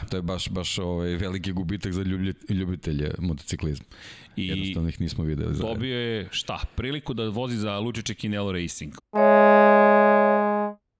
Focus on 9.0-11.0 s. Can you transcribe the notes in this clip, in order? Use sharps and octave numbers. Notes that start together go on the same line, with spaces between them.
G#3 C#5 E5